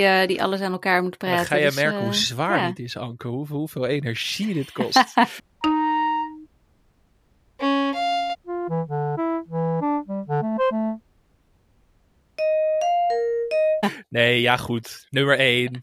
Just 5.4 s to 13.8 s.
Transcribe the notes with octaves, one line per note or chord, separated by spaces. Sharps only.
D#4 A#5
C#4
F5
F4
E3
D3
E4
E3
D4
G3
D3
A3
C5
A3
D#5
F5
A#4
D#5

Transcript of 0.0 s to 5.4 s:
die, die alles aan elkaar moet praten. Dan ga je dus, merken hoe zwaar ja. dit is, Anke. Hoeveel, hoeveel energie dit kost.